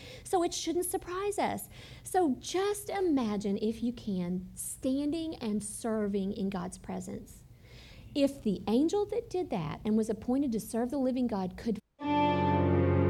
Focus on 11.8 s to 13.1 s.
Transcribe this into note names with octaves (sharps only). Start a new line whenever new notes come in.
F#2 C#3 F3 D4